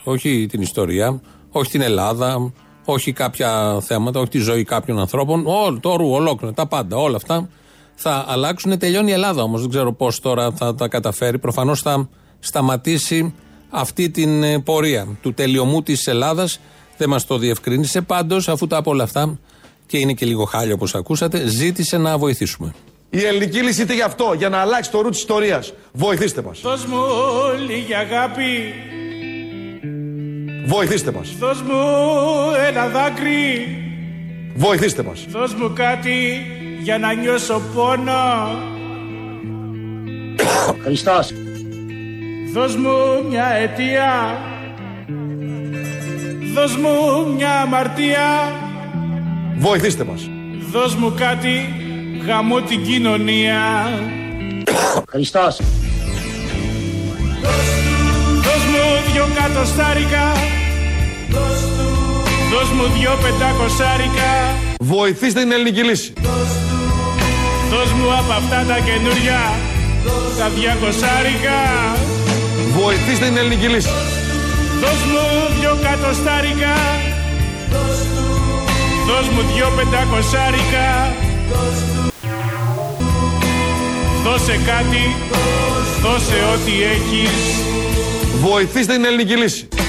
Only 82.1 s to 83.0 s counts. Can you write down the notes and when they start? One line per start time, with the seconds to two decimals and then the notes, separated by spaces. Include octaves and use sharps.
82.23 A2
82.40 A#2
82.45 A2
82.55 A#2
82.66 B2
82.77 C#3